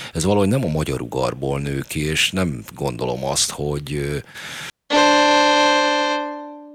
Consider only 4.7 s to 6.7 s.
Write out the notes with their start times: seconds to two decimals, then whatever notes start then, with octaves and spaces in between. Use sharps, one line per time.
4.90 D4 C5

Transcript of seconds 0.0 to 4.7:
ez valahogy nem a magyar ugarból nő ki, és nem gondolom azt, hogy